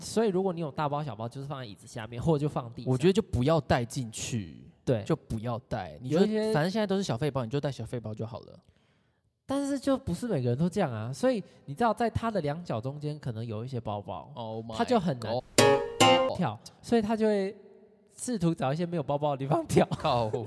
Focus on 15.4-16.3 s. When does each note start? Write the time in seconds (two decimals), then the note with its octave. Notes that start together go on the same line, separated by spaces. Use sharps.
15.58 C#3 A#4
16.00 F3 C4 C5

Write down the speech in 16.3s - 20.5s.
跳，所以他就会试图找一些没有包包的地方跳。靠